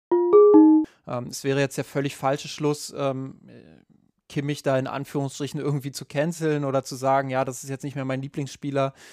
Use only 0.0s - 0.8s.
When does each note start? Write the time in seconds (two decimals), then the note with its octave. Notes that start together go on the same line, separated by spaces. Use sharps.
0.12 F4
0.33 G#4
0.54 D#4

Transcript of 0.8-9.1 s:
ähm, es wäre jetzt der völlig falsche Schluss, ähm, Kimmich da in Anführungsstrichen irgendwie zu canceln oder zu sagen, ja, das ist jetzt nicht mehr mein Lieblingsspieler